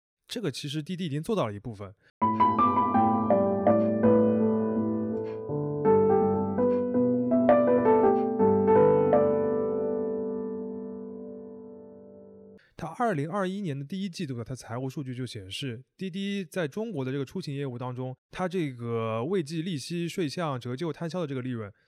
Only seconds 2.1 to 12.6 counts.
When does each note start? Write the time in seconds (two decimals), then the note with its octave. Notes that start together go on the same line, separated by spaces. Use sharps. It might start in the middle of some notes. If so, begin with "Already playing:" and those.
2.22 A2 B5
2.40 B5
2.58 B3 D6
2.76 B5
2.94 A2 G5
3.30 G3 D5
3.67 A2 D5
4.03 A2 B4
4.39 A3
4.76 A2
5.12 A3
5.49 D3
5.85 G2 A4
6.09 G4
6.21 G2
6.34 A4
6.58 B3 B4
6.94 B2 B4
7.31 B2 E5
7.49 D5
7.67 B2 B4
7.78 B4
7.85 A4
8.03 A3 G4
8.39 G2 A4
8.67 A4
8.75 D3 B4
9.12 A3 D5